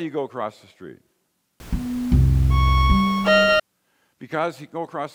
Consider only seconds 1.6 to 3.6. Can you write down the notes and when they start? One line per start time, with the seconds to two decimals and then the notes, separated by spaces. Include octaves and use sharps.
1.72 B3
2.12 C2 F2
2.52 C#6
2.90 G3
3.26 D#5 F6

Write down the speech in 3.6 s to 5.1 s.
because you go across